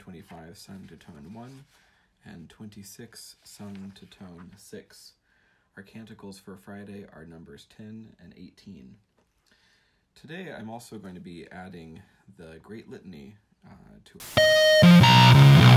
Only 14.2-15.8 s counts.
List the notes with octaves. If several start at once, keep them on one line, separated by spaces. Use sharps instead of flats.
D#5
F3
B1 A#5
C#2
B1 E2